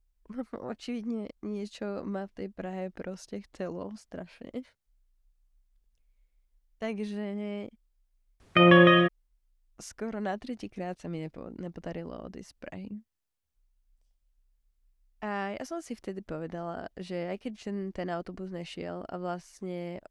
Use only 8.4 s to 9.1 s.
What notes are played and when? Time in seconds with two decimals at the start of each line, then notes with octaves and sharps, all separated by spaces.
8.56 F3 D#5
8.71 C#5
8.87 D#5